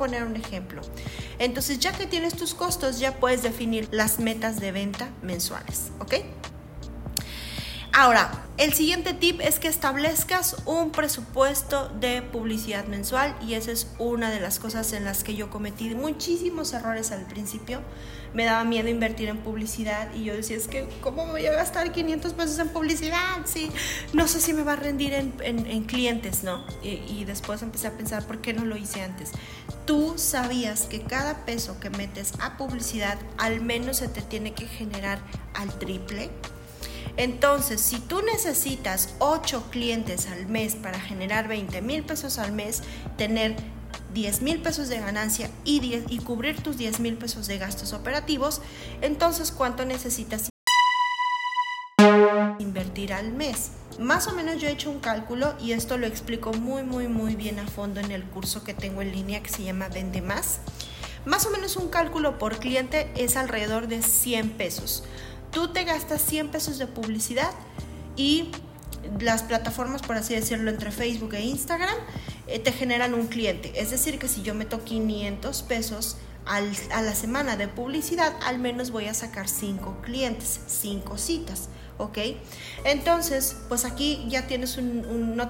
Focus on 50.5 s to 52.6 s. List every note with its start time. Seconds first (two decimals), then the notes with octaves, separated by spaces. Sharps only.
50.67 B5
51.99 G#3